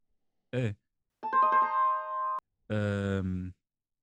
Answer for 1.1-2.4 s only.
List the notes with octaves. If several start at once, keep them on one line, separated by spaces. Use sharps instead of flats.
A5
C5
D#5
C5
A#5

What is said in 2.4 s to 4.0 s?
أم...